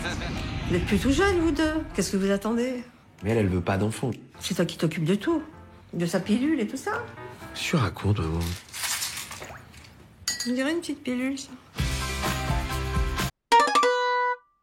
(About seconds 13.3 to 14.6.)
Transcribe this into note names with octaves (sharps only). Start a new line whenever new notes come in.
A#4
D5
G#5
D6
B4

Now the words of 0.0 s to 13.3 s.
Vous n'êtes plus tout jeune, vous deux? Qu'est-ce que vous attendez? Mais elle, elle veut pas d'enfant. C'est toi qui t'occupes de tout. De sa pilule et tout ça. Que tu racontes, maman On dirait une petite pilule, ça.